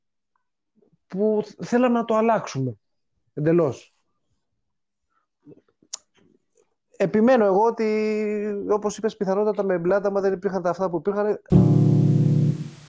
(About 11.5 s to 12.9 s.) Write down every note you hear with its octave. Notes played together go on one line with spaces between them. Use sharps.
A#2 D3 E3 F#3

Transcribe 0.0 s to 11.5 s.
που θέλαμε να το αλλάξουμε εντελώς. Επιμένω εγώ ότι, όπως είπες, πιθανότατα με μπλάτα, μα δεν υπήρχαν τα αυτά που υπήρχαν,